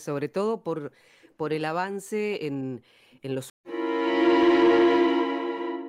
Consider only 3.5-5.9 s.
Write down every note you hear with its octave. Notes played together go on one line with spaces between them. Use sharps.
C#4 E4 F4 A#4 B5